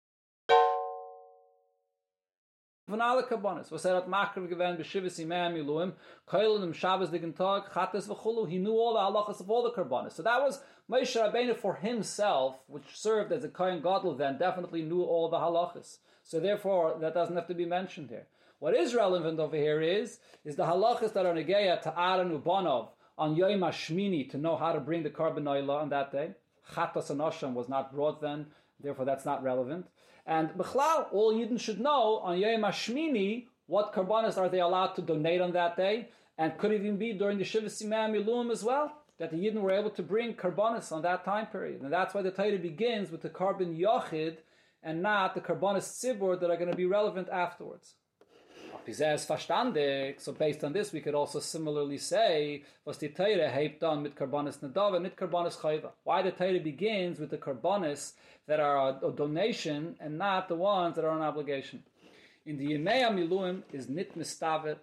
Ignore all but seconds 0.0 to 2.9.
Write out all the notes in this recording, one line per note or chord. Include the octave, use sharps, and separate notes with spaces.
A#4 C#5 F#5 A5 C6